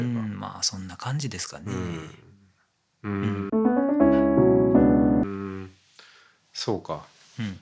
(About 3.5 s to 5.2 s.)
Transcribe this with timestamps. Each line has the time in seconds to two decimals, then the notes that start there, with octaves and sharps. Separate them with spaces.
3.52 A3
3.65 B3
3.76 C#4
3.89 D4
4.00 C#2 C#4 E4
4.37 B2 F#3
4.74 C#2 B3 D4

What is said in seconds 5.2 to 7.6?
ん。そうか。うん。